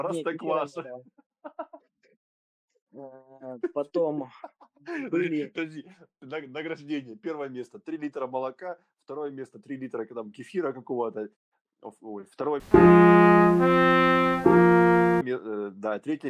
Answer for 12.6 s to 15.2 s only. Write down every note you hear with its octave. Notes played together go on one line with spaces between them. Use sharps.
F3 G#3
C4
F3 A#3